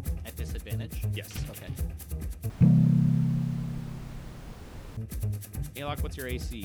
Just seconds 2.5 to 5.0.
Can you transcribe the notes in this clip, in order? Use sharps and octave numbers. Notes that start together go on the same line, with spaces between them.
C3 E3 G3 A#3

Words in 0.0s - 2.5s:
At disadvantage? Yes. Okay.